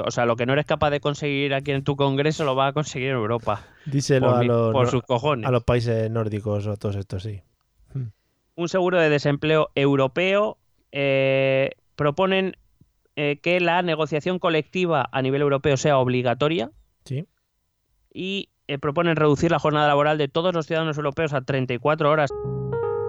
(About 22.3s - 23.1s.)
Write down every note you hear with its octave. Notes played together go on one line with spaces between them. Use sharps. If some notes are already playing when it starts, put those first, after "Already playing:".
Already playing: C2 G#4
C3 F#3
G#2 A#4
G#4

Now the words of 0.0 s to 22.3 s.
O sea, lo que no eres capaz de conseguir aquí en tu congreso lo vas a conseguir en Europa. Díselo por a los, por no- sus cojones. a los países nórdicos o todos estos, sí. un seguro de desempleo europeo. eh, proponen eh, que la negociación colectiva a nivel europeo sea obligatoria Sí. y eh, proponen reducir la jornada laboral de todos los ciudadanos europeos a 34 horas